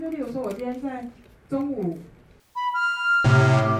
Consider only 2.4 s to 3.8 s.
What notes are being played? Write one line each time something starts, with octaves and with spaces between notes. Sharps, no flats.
B5
F6
A2 C3
D6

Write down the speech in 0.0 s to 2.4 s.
就例如说，我今天在中午，